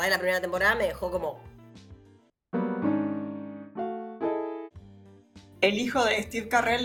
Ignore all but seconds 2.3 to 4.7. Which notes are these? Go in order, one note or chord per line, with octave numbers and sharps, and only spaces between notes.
F#3 G3 A#3 B3
G#2 D#3 C#4 D4
A3 F#4 F5
E4 G#4 A4 D#5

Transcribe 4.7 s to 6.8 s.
El hijo de Steve Carrell